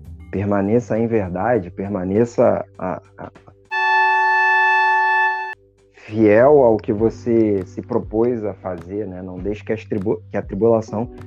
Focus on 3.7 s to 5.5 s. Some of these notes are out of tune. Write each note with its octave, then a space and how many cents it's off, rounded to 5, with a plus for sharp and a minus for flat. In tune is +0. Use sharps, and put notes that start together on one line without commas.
F#4 +25 A5 -5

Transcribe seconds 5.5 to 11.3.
fiel ao que você se propôs a fazer, né? Não deixe que, que, a tribulação